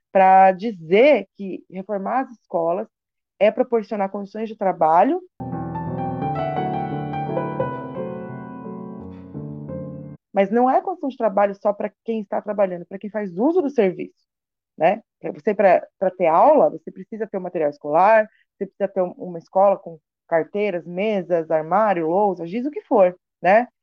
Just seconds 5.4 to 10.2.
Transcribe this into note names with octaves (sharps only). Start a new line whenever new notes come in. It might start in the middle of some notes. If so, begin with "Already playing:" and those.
Already playing: E2 B2 F#3 C4 G5 A5
E2 G5
A5
B2 F#3 C4
G5
D3 G5
E5
F#5
F#3 A3 E4 F#5
G5
D3
G5
F#3 A3 E4
B4
C3 B4
F#3 A3 C5
C3
F#3 A3
F#2
D3 A3
F#2 C5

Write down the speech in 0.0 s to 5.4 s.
Para dizer que reformar as escolas é proporcionar condições de trabalho